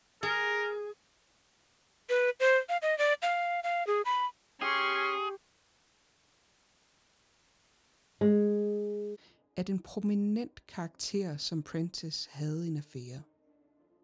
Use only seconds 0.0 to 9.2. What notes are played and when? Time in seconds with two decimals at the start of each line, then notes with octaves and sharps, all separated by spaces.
0.23 G#4 A#4
2.09 B4
2.40 C5
2.69 F5
2.82 D#5
2.98 D5
3.22 F5
3.63 F5
3.87 G#4
4.05 B5
4.62 C#4 G4 G#4 C6 C#6
8.21 G#3